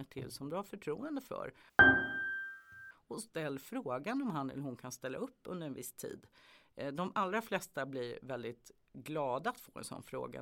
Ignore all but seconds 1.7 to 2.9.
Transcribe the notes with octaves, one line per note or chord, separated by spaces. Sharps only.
G6